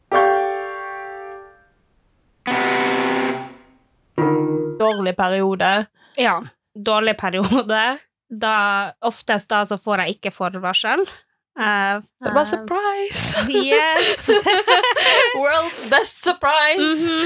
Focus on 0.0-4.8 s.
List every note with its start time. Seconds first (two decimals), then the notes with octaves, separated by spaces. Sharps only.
0.12 G4 A4 D5 F5 C#6 G6
2.47 C3 B3
4.18 D3 D#3 F4 A#4